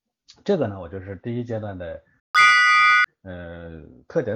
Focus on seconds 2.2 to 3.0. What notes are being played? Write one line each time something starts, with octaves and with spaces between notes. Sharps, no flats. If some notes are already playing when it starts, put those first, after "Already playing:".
D#6 F#6 B6 C7 D7